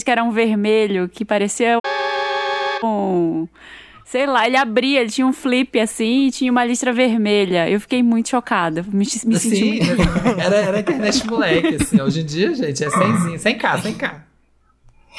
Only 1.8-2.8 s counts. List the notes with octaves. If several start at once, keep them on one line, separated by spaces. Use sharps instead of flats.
G4 G#4 C#5 G#5 A5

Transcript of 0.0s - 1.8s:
que era um vermelho, que parecia